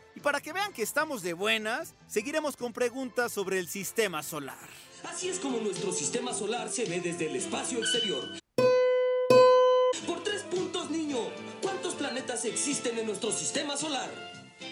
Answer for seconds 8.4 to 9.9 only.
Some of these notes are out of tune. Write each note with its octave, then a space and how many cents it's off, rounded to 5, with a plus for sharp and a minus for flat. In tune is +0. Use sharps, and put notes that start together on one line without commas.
B4 +35
B4 +40